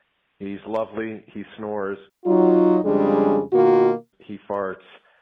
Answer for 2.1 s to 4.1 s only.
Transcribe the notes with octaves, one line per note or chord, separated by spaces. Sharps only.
F#3 D#4 F4
F2 C#3 G3 G#3 D4 G#4
B2 D#3 A#3 F4 F#4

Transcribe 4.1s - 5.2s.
He farts.